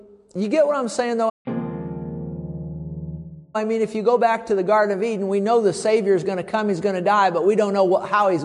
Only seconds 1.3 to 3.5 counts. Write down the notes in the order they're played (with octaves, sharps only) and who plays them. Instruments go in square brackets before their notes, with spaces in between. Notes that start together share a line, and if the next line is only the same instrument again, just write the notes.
[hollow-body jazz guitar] D#2 C#3 F3 G#3 A#3 C4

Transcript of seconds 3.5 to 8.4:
I mean, if you go back to the Garden of Eden, we know the Savior is going to come, He's going to die, but we don't know what, how He's,